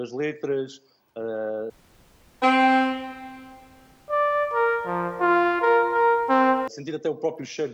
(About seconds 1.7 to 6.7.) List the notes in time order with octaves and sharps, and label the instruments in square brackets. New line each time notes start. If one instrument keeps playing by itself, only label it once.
[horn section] C4
[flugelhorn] D5
A#4
F3
F4
A#4
A#4
C4